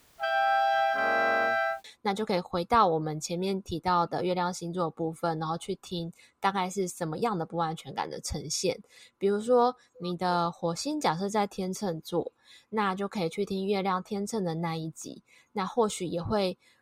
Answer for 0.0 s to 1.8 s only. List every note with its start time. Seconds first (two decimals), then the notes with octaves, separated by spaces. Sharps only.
0.20 E5 G5
0.94 A#2 G#3 C#4 E5 G5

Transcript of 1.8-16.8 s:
那就可以回到我们前面提到的月亮星座的部分，然后去听大概是什么样的不安全感的呈现。比如说，你的火星假设在天秤座，那就可以去听月亮天秤的那一集，那或许也会，